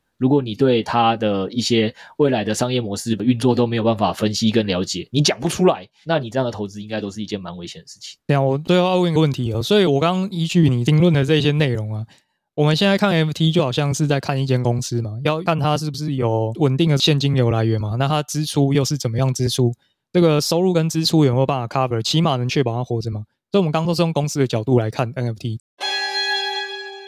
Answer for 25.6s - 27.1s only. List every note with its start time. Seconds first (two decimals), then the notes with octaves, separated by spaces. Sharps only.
25.80 G4 G#5